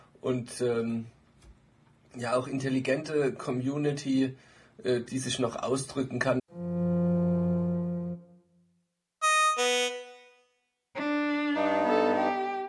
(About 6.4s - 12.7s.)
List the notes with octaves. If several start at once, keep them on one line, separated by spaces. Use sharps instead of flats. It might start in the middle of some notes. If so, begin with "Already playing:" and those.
F#2 F3
D#5
B3
D4
G2 D#4
B3 A4
G4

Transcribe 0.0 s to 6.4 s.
und ähm, ja auch intelligente Community, äh, die sich noch ausdrücken kann.